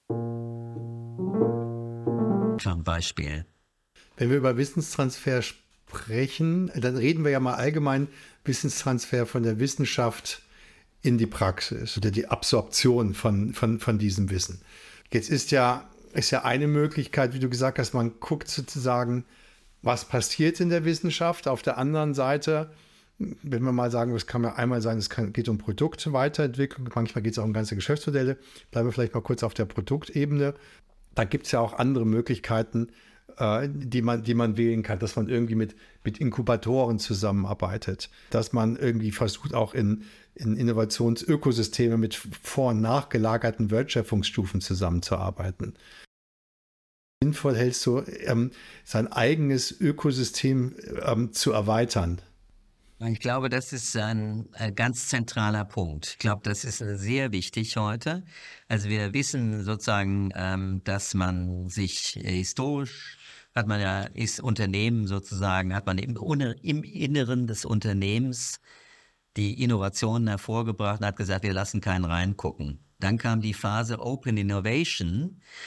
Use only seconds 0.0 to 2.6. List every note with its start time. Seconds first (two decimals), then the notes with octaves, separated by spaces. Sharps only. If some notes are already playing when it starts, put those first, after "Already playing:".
0.10 A#2
0.76 A#2
1.18 F#3
1.27 G3
1.34 A3
1.41 A#2 A#3
2.06 A#2 A#3
2.18 A3
2.30 G3
2.41 A3